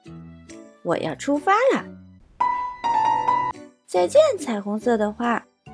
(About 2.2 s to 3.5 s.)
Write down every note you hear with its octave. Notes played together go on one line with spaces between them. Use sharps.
B5
A#5
A5
A#5
B5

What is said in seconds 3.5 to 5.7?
再见，彩虹色的花，